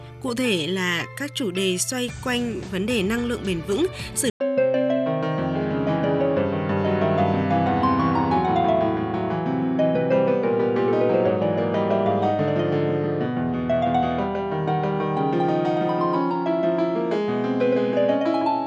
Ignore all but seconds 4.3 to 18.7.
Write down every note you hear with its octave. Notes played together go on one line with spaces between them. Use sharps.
C4 C#5
C3 C5
C4 D5
C4 E5
D#3
D#3
F2
G#3
C#3
E3 D#5
C#3 D5
C#3 C#5
G2 C5
D#3
G2
F#3 D#5
D#3 E5
G2 F5
C3
E3 F5
E2 F#5
C3 C6
E3 C#6
E2 A#5
F#3 G#5
F#5
A2
F5
A2 E5
A2
A2
F#3
E3
C3
C3
E3 D#5
C3 B4
G3 C5
B3 B4
A#2 A#4
B3 G4
A#2 G4
A4
D#4
B4
F#3 C5
G#2 C#5
E3 D5
A#3 D5
G3 D#5
G3 E5
G#2 F5
D#4 F#5
D3
D5
F3 D#5
D3
F3
F3
B2
E2
B2
B2 E5
F5
E2
F#5
B2
G3
G3
D#3
D#3 F#5
G3
D#3
C#3 G5
F3
G5
D#4
D#4 F#5
F#5
F3
B5
F3 C6
C#4 B5
C#4 A#5
E4 E5
F3 E5
E4
A#3
G#3
B2
C4
C4 B4
B4
G#3
G#3 D5
C#4 D#5
D#5
E4
G#5
E4 A5